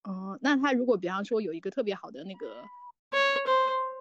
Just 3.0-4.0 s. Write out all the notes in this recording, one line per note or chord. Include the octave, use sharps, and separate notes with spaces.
C#5
C5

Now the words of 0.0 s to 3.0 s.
哦，那他如果比方说有一个特别好的那个，